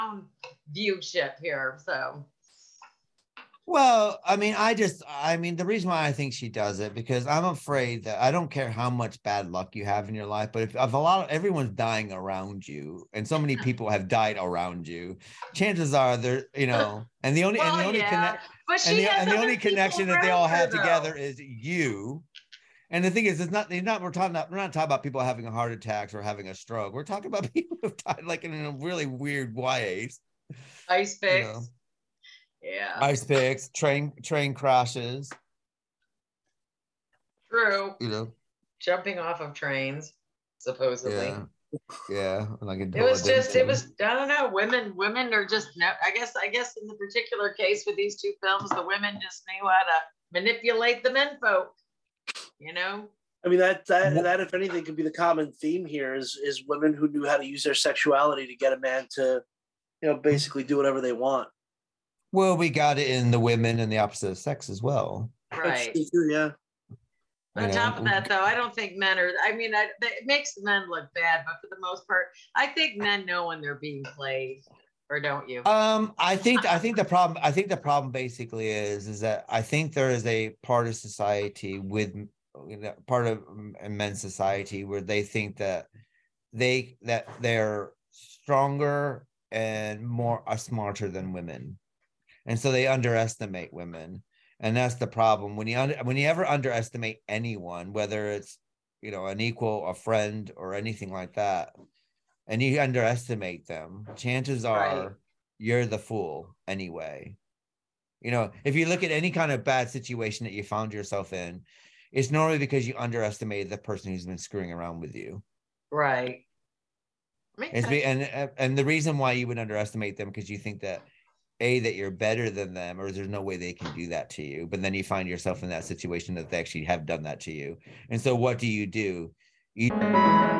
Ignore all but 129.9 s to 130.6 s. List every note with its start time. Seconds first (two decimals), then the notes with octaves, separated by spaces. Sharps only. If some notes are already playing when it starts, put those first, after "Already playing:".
Already playing: G#3 A3 B3 C#4
130.01 G#3
130.13 F#3 B5
130.25 E3
130.42 G#3